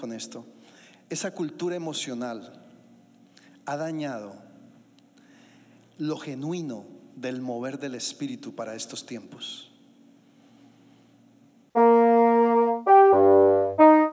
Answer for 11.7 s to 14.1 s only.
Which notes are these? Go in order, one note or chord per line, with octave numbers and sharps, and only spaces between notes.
A#3
G4
G2
D#4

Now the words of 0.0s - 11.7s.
con esto, esa cultura emocional ha dañado lo genuino del mover del Espíritu para estos tiempos.